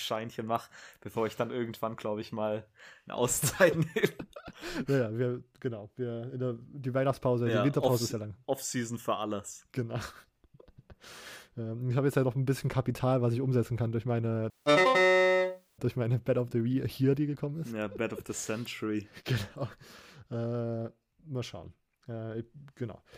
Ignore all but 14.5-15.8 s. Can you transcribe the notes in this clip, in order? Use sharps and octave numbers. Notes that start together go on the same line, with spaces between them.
D3
F#3
C4
F#3